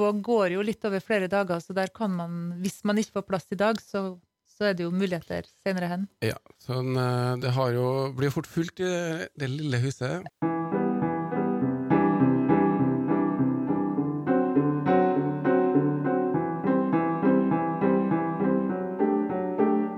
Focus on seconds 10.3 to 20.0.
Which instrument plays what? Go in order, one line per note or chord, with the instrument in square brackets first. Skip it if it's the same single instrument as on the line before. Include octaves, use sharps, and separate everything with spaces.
[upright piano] E3
G3 B3
E3
G3 B3
C3
E3 G3 D4
C3
E3 G3 D4
C3
E3 G3 D4
C3
E3 G3 D4
D3
F#3 C4 F#4
D3
F#3 C4 F#4
D3
F#3 C4 F#4
D3
F#3 C4 F#4
E3
G3 C4
E3
G3 C4
E3
G3 C4
E3
G3 C4
F#3
A3 D4 G4
F#3
A3 D4 G4